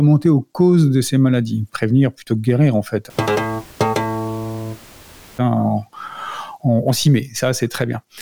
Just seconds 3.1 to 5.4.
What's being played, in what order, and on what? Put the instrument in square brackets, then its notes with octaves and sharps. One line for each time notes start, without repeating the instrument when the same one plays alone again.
[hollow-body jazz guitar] A2
G#2
A2
A2
A2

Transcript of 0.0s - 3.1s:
remonter aux causes de ces maladies, prévenir plutôt que guérir, en fait.